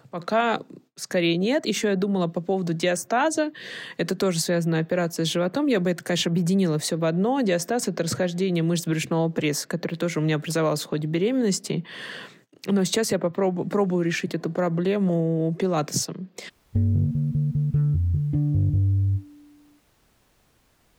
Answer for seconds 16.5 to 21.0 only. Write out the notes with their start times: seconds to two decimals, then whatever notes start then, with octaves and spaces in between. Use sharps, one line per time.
16.75 G2 A#3
16.95 D3
17.15 D3
17.34 D3
17.55 D3
17.74 D3
17.94 F2
18.14 D3
18.33 D3 D4
18.54 G2
18.73 G2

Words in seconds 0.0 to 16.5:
Пока скорее нет. Еще я думала по поводу диастаза. Это тоже связана операция с животом. Я бы это, конечно, объединила все в одно. Диастаз— это расхождение мышц брюшного пресса, который тоже у меня образовался в ходе беременности. Но сейчас я попробую пробую решить эту проблему пилатесом.